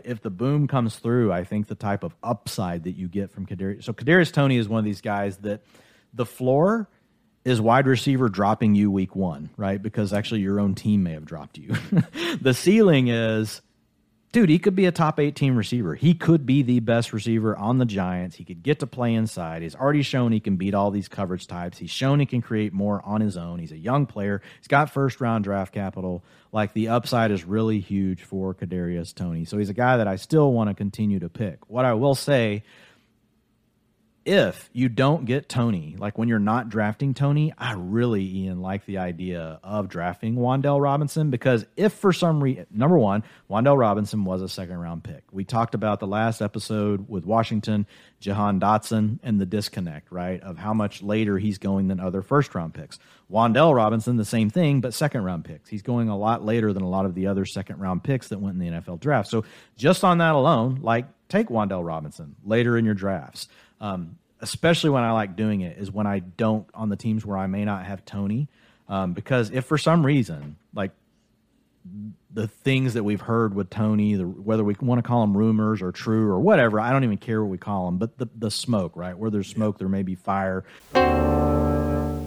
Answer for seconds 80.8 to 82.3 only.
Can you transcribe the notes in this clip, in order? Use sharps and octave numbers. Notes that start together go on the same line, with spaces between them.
D#2 D3 C4 F#4 C5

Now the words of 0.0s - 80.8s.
If the boom comes through, I think the type of upside that you get from Kadarius. So Kadarius Toney is one of these guys that the floor is wide receiver dropping you week one, right? Because actually your own team may have dropped you. the ceiling is dude, he could be a top 18 receiver. He could be the best receiver on the Giants. He could get to play inside. He's already shown he can beat all these coverage types. He's shown he can create more on his own. He's a young player. He's got first round draft capital. Like the upside is really huge for Kadarius Toney. So he's a guy that I still want to continue to pick. What I will say if you don't get Toney, like when you're not drafting Toney, I really, Ian, like the idea of drafting Wan'Dale Robinson because if for some reason, number one, Wan'Dale Robinson was a second round pick. We talked about the last episode with Washington, Jahan Dotson, and the disconnect, right, of how much later he's going than other first round picks. Wan'Dale Robinson, the same thing, but second round picks. He's going a lot later than a lot of the other second round picks that went in the NFL draft. So just on that alone, like take Wan'Dale Robinson later in your drafts. Um, especially when I like doing it, is when I don't on the teams where I may not have Toney, Um, because if for some reason, like the things that we've heard with Toney, the, whether we want to call them rumors or true or whatever, I don't even care what we call them. But the the smoke, right? Where there's smoke, there may be fire.